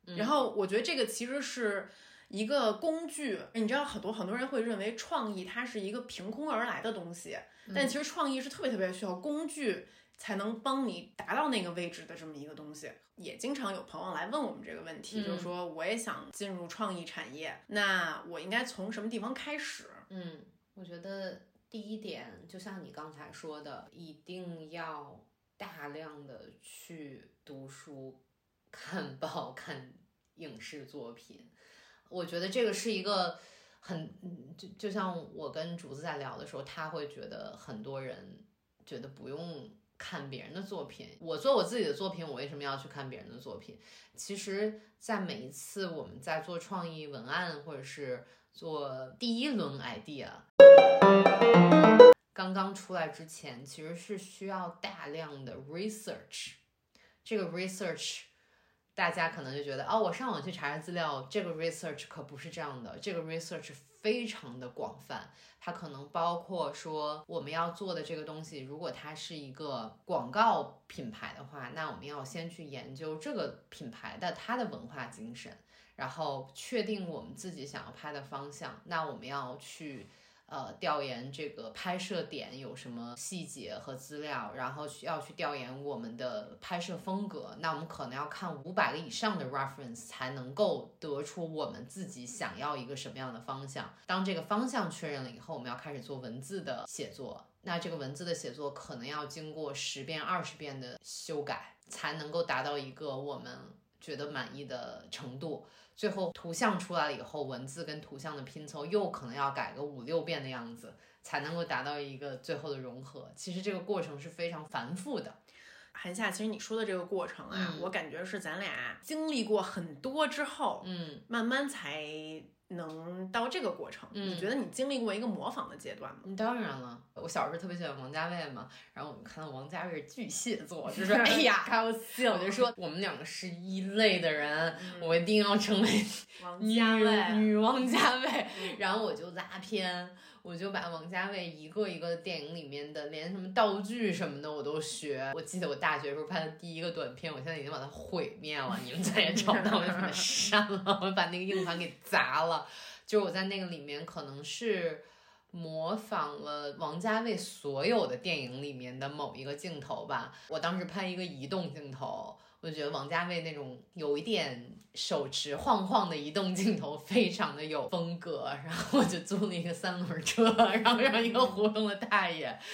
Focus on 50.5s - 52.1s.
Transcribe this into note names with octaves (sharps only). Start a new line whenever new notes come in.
C#5
G5
G3
G5
A#3
F3
D#4
A3
B4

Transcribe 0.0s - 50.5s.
然后我觉得这个其实是一个工具，你知道很多很多人会认为创意它是一个凭空而来的东西，但其实创意是特别特别需要工具。才能帮你达到那个位置的这么一个东西。也经常有朋友来问我们这个问题，嗯就是说我也想进入创意产业，那我应该从什么地方开始？嗯，我觉得第一点，就像你刚才说的，一定要大量的去读书、看报、看影视作品。我觉得这个是一个很，就就像我跟竹子在聊的时候，他会觉得很多人觉得不用看别人的作品。我做我自己的作品，我为什么要去看别人的作品？其实，在每一次我们在做创意文案或者是做第一轮 idea